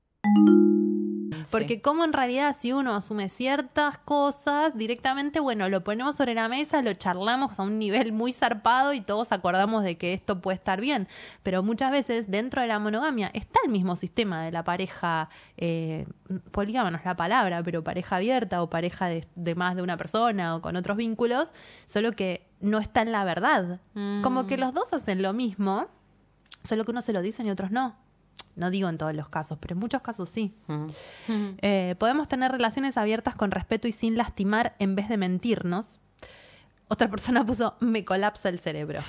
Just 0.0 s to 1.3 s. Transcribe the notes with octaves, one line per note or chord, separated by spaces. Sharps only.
G#3
D#4
F4